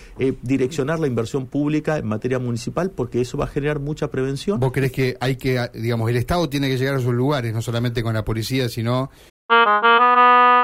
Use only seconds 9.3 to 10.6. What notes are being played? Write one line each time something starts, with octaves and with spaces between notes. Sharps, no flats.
A#3
G#3
A#3
B3
B3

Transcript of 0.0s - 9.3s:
eh, direccionar la inversión pública en materia municipal porque eso va a generar mucha prevención. ¿Vos crees que hay que, digamos, el Estado tiene que llegar a sus lugares, no solamente con la policía, sino